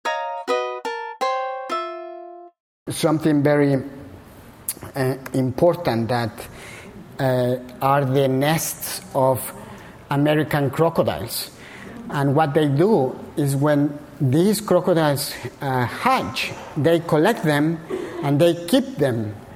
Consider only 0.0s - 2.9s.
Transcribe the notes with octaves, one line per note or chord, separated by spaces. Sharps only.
C#5 D#5 F5 A#5
F#4 B4 D#5
A#4 A5
C5 C#5 G5
F4 E5